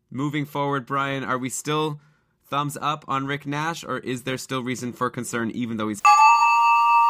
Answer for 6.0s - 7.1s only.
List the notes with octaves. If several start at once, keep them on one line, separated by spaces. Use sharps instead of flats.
G#5 D6
A5
A#5
A#5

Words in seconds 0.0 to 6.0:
Moving forward, Brian, are we still thumbs up on Rick Nash, or is there still reason for concern even though he's